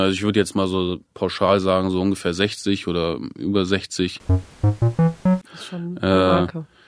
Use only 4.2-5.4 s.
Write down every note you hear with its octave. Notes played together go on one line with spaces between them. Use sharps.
F#2
G#2
A#2
E3
F#3